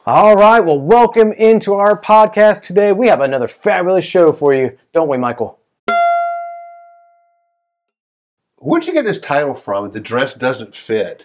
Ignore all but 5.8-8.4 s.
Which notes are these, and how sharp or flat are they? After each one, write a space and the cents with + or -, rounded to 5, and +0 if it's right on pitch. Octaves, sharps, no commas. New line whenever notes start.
F5 -25